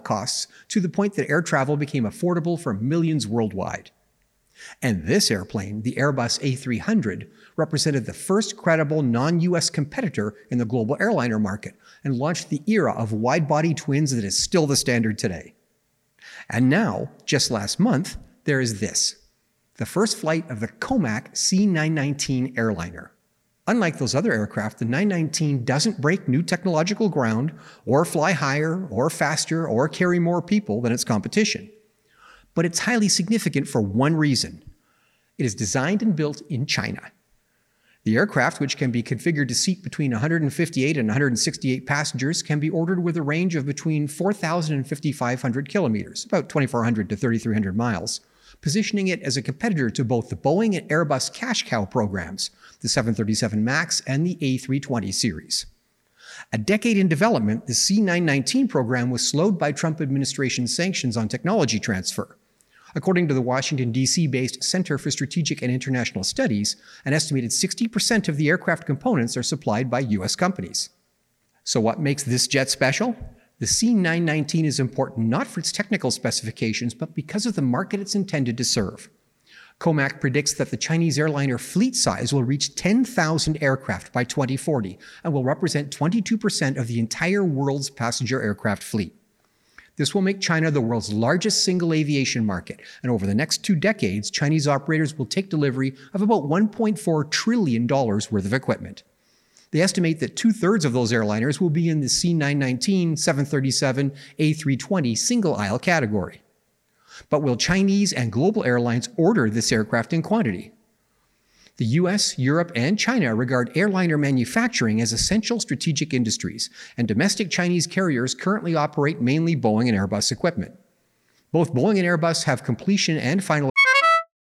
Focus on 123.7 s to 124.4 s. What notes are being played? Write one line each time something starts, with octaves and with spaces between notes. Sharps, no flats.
C#6
C5
C#5
E5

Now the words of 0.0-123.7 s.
costs to the point that air travel became affordable for millions worldwide. And this airplane, the Airbus A300, represented the first credible non US competitor in the global airliner market and launched the era of wide body twins that is still the standard today. And now, just last month, there is this the first flight of the Comac C919 airliner. Unlike those other aircraft, the 919 doesn't break new technological ground or fly higher or faster or carry more people than its competition. But it's highly significant for one reason. It is designed and built in China. The aircraft, which can be configured to seat between 158 and 168 passengers, can be ordered with a range of between 4,000 and 5,500 kilometers, about 2,400 to 3,300 miles positioning it as a competitor to both the Boeing and Airbus cash cow programs, the 737 MAX and the A320 series. A decade in development, the C919 program was slowed by Trump administration sanctions on technology transfer. According to the Washington, D.C. based Center for Strategic and International Studies, an estimated 60% of the aircraft components are supplied by U.S. companies. So, what makes this jet special? The C919 is important not for its technical specifications, but because of the market it's intended to serve. Comac predicts that the Chinese airliner fleet size will reach 10,000 aircraft by 2040 and will represent 22% of the entire world's passenger aircraft fleet. This will make China the world's largest single aviation market, and over the next two decades, Chinese operators will take delivery of about $1.4 trillion worth of equipment. They estimate that two thirds of those airliners will be in the C919, 737, A320 single aisle category. But will Chinese and global airlines order this aircraft in quantity? The US, Europe, and China regard airliner manufacturing as essential strategic industries, and domestic Chinese carriers currently operate mainly Boeing and Airbus equipment. Both Boeing and Airbus have completion and final